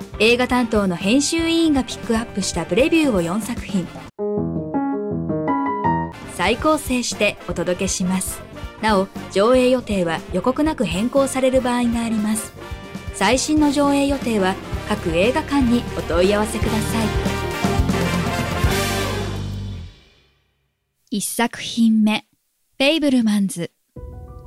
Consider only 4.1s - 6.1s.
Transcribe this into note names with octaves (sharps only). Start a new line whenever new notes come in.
G#3
E2
D#3
C#4
G#3
E2
D#3
C#4 B5
G#3 B5
E2 A#5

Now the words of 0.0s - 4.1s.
映画担当の編集委員がピックアップしたプレビューを4作品